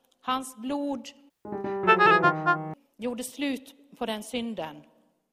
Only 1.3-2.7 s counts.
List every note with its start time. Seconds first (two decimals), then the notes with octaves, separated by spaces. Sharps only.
1.45 G#3
1.52 G3
1.64 G3
1.83 F#3
1.87 F3 A4
2.00 G#4
2.05 E3 A4
2.11 G#4
2.23 D#3 F4
2.47 F4